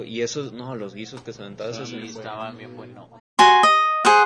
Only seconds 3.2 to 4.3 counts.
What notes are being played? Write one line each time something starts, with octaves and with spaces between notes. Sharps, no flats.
F#4 G#5 C6
D#5
G#4 C5 F#5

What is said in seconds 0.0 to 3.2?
Y esos, no, los guisos que se aventaban, esos- Sí, estaban bien buenos.